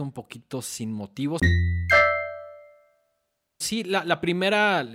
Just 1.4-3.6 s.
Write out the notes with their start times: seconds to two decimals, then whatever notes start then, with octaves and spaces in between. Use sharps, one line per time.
1.42 F2 A#6 B6
1.90 D5 E5 G6 C7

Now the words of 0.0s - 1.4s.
un poquito sin motivo.